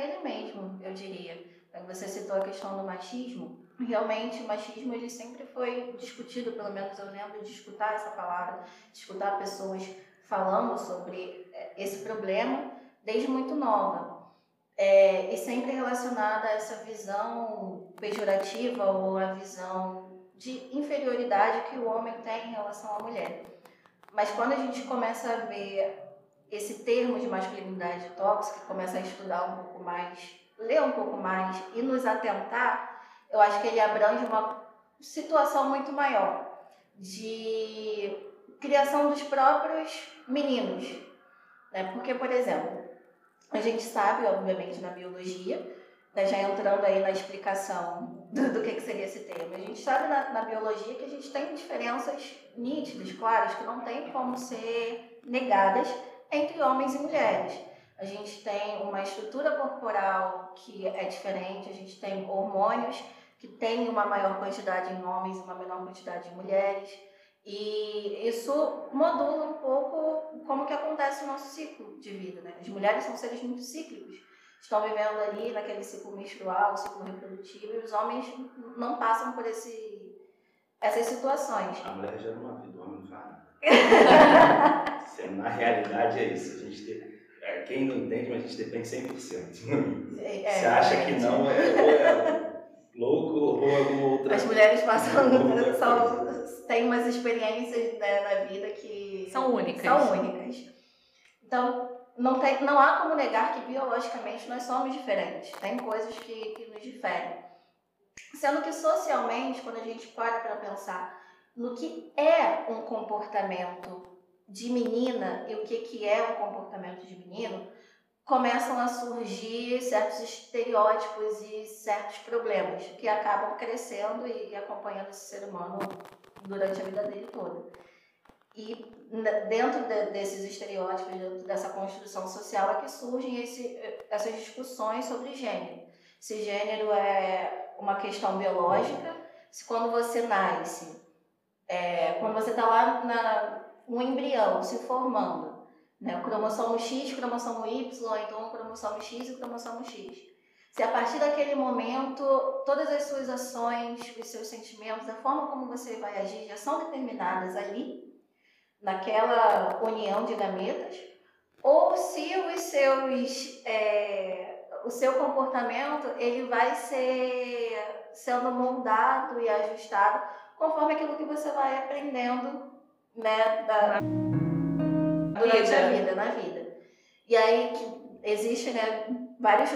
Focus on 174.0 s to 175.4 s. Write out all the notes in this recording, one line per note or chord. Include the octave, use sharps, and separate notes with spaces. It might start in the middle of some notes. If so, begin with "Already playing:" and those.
Already playing: B1 A#2 D#4
C#2 C#3 E3
D#4